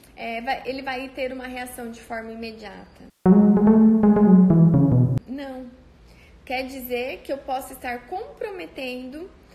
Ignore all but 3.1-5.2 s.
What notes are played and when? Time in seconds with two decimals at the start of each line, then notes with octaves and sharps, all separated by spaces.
3.26 F#3
3.32 G#3
3.57 G#3
3.67 A3
4.03 G#3
4.16 G#3
4.27 F#3
4.50 E3
4.74 C#3
4.92 B2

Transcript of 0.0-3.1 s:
é, vai, ele vai ter uma reação de forma imediata.